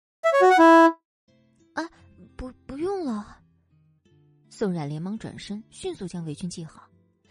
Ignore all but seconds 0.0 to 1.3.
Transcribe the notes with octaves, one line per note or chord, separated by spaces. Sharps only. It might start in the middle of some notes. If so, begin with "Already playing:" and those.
E5
C#5
F#4
F#5
E4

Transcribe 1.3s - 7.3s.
啊，不，不用了。宋冉连忙转身，迅速将围裙系好。